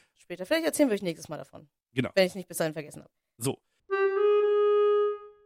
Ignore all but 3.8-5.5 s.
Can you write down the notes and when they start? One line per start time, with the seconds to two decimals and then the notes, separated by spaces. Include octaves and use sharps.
3.91 G4
4.06 G4
4.17 G#4
4.42 G#4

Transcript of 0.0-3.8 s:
später. Vielleicht erzählen wir euch nächstes Mal davon. Genau. Wenn ich es nicht bis dahin vergessen habe. So,